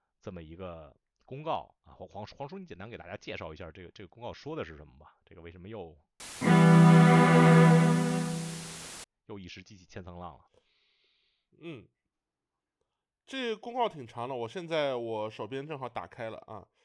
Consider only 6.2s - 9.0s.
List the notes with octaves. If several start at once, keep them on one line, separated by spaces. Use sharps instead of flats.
E3 G3 B3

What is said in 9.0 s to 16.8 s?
又一时激起千层浪了？嗯，这个公告挺长的，我现在我手边正好打开了啊。